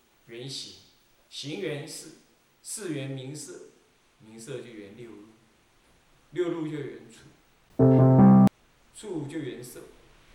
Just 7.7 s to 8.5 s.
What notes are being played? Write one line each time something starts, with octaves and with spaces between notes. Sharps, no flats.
C3 A4
C3
G3 G4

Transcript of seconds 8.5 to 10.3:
处就缘受，